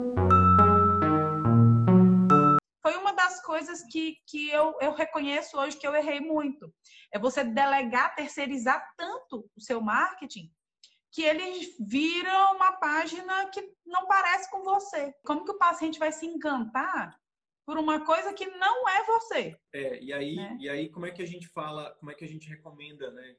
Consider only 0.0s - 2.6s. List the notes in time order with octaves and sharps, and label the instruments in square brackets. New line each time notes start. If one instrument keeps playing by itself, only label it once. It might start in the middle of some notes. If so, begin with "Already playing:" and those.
Already playing: [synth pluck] B3
F#2
[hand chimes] E6
[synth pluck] G#3 [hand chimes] E6
[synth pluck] D#3
A#2
F#3
[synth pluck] D3 [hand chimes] E6